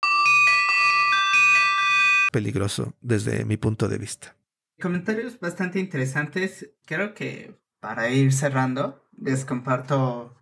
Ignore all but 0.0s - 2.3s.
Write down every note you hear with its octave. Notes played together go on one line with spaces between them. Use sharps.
D6
D#7
B6
D6
D#7
G6
D#7
B6
G6
G6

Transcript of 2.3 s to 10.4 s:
peligroso desde mi punto de vista. Comentarios bastante interesantes. Creo que para ir cerrando, les comparto